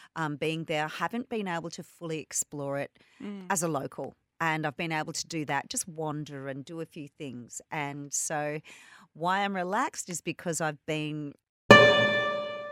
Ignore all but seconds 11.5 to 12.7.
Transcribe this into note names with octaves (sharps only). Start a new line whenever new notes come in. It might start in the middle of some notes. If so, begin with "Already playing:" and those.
D5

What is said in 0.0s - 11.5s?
um, being there. I haven't been able to fully explore it as a local. And I've been able to do that, just wander and do a few things. And so, why I'm relaxed is because I've been